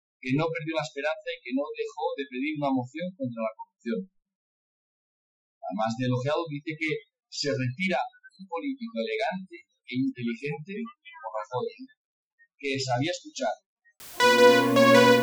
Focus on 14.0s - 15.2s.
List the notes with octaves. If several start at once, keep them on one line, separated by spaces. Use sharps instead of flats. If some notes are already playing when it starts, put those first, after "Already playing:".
B2 A#3 C#4 F4 B4
B4
C#5
B4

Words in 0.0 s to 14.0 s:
que no perdió la esperanza y que no dejó de pedir una moción contra la corrupción. Además de elogiado, dice que se retira un político elegante e inteligente como Rajoy, que sabía escuchar.